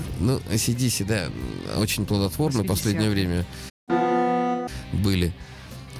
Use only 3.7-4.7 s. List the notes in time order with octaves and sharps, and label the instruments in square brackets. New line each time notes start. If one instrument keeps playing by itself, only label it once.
[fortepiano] F3 [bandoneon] B3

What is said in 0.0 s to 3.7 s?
Ну, ACDC, да, очень плодотворны в последнее время